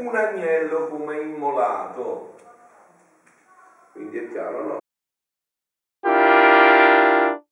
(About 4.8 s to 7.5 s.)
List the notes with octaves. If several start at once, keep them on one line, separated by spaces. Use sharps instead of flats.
D4 E4 F4 G4 A#4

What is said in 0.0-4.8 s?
un agnello come immolato quindi è chiaro, no?